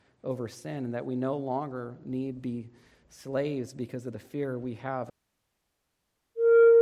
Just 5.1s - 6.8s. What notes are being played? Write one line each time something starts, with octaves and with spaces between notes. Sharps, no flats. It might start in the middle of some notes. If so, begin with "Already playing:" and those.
A#4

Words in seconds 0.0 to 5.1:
over sin, and that we no longer need be slaves because of the fear we have